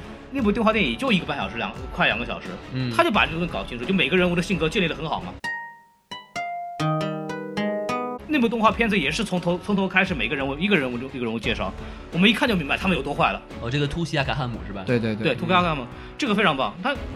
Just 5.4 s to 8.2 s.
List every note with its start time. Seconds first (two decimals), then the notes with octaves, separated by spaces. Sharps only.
5.44 A#5
6.11 B5
6.36 F5
6.80 D#3
7.01 G3
7.29 B4
7.57 G#3
7.89 B3